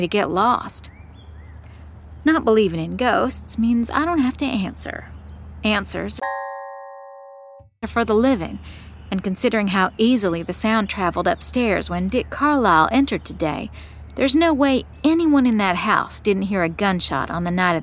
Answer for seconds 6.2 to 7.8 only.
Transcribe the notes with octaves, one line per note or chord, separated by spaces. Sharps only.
C#5 G5 A5 C6 G#6 A#6